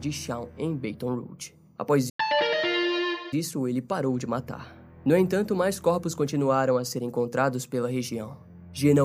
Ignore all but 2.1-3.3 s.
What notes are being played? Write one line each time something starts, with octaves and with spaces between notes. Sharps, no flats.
A5
D5
A#4
D#5
F4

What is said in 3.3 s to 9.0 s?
isso, ele parou de matar. No entanto, mais corpos continuaram a ser encontrados pela região. Gina